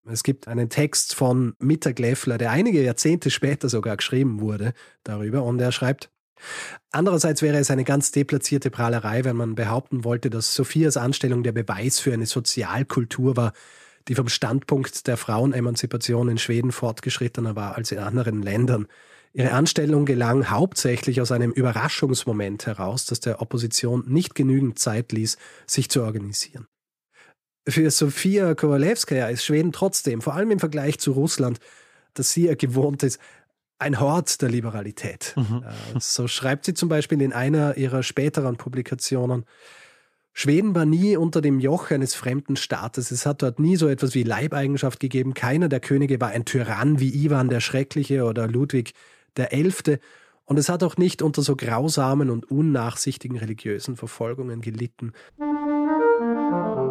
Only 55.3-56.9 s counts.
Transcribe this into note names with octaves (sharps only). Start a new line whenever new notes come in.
D4
D4
D4
D#4
A#4
A#3
D4
F3
A3
C3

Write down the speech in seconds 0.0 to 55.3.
Es gibt einen Text von Mittag Leffler, der einige Jahrzehnte später sogar geschrieben wurde darüber und er schreibt, Andererseits wäre es eine ganz deplatzierte Prahlerei, wenn man behaupten wollte, dass Sophias Anstellung der Beweis für eine Sozialkultur war, die vom Standpunkt der Frauenemanzipation in Schweden fortgeschrittener war als in anderen Ländern. Ihre Anstellung gelang hauptsächlich aus einem Überraschungsmoment heraus, dass der Opposition nicht genügend Zeit ließ, sich zu organisieren. Für Sofia Kowalewskaja ist Schweden trotzdem, vor allem im Vergleich zu Russland, das sie ja gewohnt ist, ein Hort der Liberalität. Mhm. Äh, so schreibt sie zum Beispiel in einer ihrer späteren Publikationen, Schweden war nie unter dem Joch eines fremden Staates. Es hat dort nie so etwas wie Leibeigenschaft gegeben. Keiner der Könige war ein Tyrann wie Ivan der Schreckliche oder Ludwig der Elfte. Und es hat auch nicht unter so grausamen und unnachsichtigen religiösen Verfolgungen gelitten